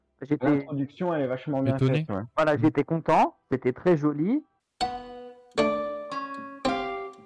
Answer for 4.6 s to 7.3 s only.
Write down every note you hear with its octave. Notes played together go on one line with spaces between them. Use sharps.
B3 F#5
A3 D4 D5
C#4
C4 G4 F5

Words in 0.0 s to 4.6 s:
L'introduction, elle est vachement bien faite. Voilà, mm. j'étais content, c'était très joli.